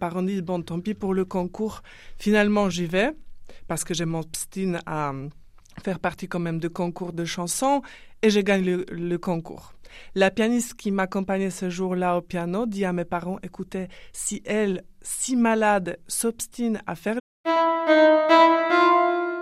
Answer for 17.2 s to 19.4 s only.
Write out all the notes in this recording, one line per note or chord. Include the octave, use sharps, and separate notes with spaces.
E4
D#4
E4
F4